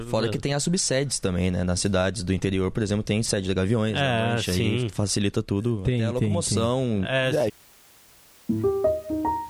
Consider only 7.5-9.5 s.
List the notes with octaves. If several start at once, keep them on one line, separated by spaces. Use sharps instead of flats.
A2
G4
D#5
D#4
A#5